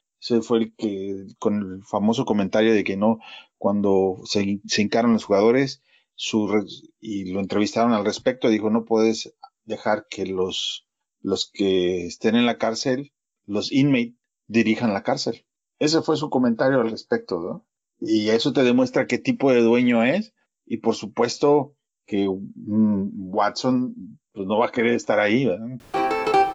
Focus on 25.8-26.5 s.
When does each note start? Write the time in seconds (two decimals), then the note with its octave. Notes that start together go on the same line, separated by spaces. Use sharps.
25.94 A2 A3 C4 E4 G4
26.11 A4
26.27 A4
26.34 G4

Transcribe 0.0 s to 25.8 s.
ese fue el que, con el famoso comentario de que no, cuando se, se hincaron los jugadores y lo entrevistaron al respecto, dijo, no puedes dejar que los, los que estén en la cárcel, los inmates, dirijan la cárcel. Ese fue su comentario al respecto, ¿no? Y eso te demuestra qué tipo de dueño es. Y por supuesto que mm, Watson pues, no va a querer estar ahí.